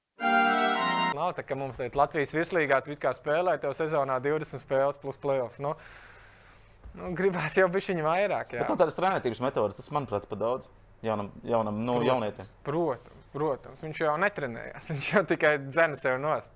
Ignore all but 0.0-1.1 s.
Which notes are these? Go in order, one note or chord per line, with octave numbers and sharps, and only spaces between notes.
G3 A#3 D4 F5 G5
E5 F#5
F3 G#3 C4 A#5 C6